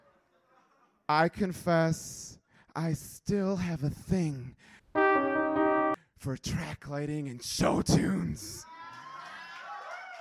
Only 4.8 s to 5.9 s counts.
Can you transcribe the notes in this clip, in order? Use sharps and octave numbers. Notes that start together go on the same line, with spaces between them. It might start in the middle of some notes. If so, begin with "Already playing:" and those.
D#4 G4
C#4
G4
D#4
D#4 G4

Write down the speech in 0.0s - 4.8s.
I confess, I still have a thing